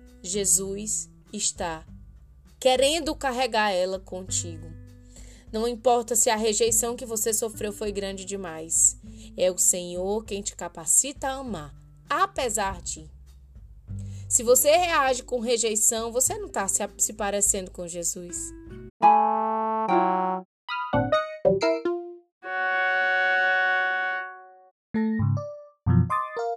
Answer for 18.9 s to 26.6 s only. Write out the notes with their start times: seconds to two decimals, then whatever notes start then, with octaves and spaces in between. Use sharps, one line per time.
19.02 A3 G4 G#5 B5
19.88 F#3 E4 F4 G5
20.69 B5 D#6 F6
20.93 G#1 A#2 C4 D4 F#5
21.12 D#5 D#6 F#6 A#6 C#7
21.45 A#1 D#2 F#3 G3
21.61 E4 A#4 E6 C7 D7
21.85 F4
22.47 F#4 C#5
24.94 A3 A4 A#6
25.19 G#2 C#3
25.37 D5
25.86 F#2 B2 E3 F3
26.10 D#5 C6 D6 D#6 A6
26.37 A#4 F5